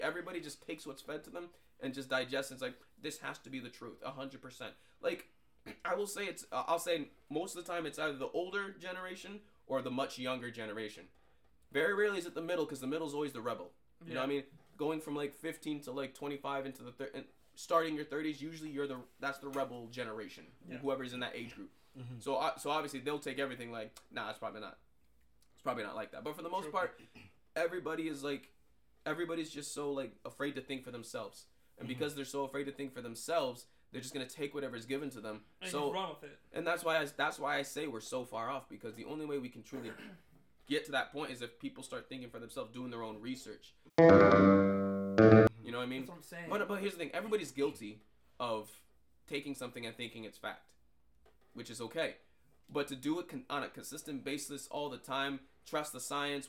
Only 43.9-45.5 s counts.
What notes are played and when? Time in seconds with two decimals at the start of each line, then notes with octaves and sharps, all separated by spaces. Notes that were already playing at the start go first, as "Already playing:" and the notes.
43.98 E3
44.09 G2
44.20 G2
44.32 G2
45.18 A2
45.32 A2